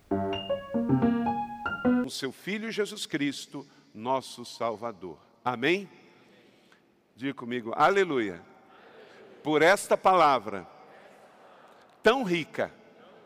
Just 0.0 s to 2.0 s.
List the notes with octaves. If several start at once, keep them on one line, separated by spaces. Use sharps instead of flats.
G2
F7
C#5
A#3
C3
A#3
G#5
F6
B3